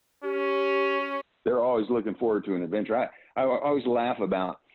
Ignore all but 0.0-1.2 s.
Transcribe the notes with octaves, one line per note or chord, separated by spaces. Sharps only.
C#4 G4